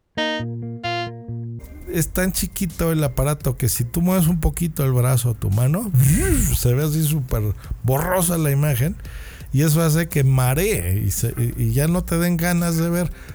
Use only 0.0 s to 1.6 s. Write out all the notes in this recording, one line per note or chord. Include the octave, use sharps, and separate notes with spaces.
A#3 D#4
A#2
A#3
A#2 F4
A#3
A#2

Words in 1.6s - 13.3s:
es tan chiquito el aparato que si tú mueves un poquito el brazo o tu mano, se ve así súper borrosa la imagen. Y eso hace que maree y, se, y ya no te den ganas de ver